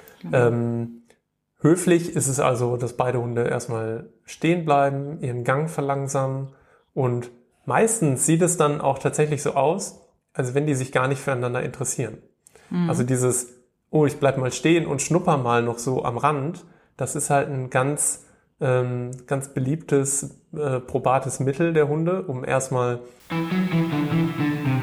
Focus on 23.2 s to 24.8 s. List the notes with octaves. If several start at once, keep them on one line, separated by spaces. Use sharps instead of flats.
E3
F#3
E3
D3
E3
D3
C3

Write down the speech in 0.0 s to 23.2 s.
Genau. Ähm, höflich ist es also, dass beide Hunde erstmal stehen bleiben, ihren Gang verlangsamen und meistens sieht es dann auch tatsächlich so aus, als wenn die sich gar nicht füreinander interessieren. Mhm. Also dieses, oh, ich bleib mal stehen und schnupper mal noch so am Rand, das ist halt ein ganz, ähm, ganz beliebtes, äh, probates Mittel der Hunde, um erstmal